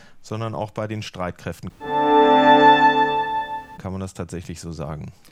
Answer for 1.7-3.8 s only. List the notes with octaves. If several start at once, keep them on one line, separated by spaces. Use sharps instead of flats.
D3 A3 C4 A5